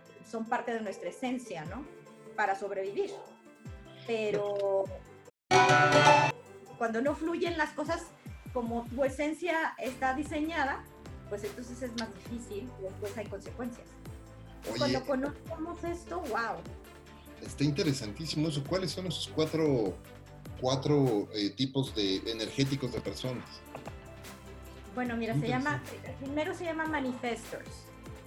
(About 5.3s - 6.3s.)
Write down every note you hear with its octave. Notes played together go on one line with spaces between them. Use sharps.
F#4 G4 B4
D3
D3 D4
A5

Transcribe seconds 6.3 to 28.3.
cuando no fluyen las cosas como tu esencia está diseñada, pues entonces es más difícil y después hay consecuencias. Cuando conocemos esto, wow. Está interesantísimo eso. ¿Cuáles son esos cuatro, cuatro eh, tipos de energéticos de personas? Bueno, mira, se llama, primero se llama manifestors.